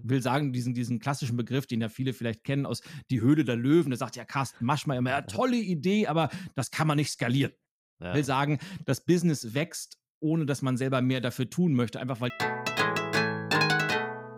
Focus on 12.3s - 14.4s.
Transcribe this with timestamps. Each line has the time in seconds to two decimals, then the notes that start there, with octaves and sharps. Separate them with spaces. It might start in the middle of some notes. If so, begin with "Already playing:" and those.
Already playing: E5
12.40 B2 A3
12.66 E5
12.77 A2 E3 G#3 D#5
12.96 E5
13.13 A2 E3 A3 G#5
13.51 D#3 G#3 A5
13.61 G#5
13.70 F#5
13.79 E5
13.89 B2 A3 D#5